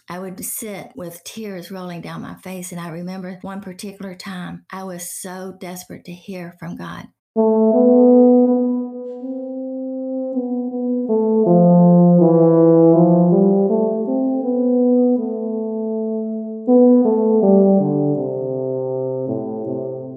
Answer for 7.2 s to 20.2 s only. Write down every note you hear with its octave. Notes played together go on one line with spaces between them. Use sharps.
A3
B3
B3
C4
B3
B3
A3
F3
E3
F3
G3
A3
C4
B3
A3
B3
A3
G3
D3
C3
A2
C3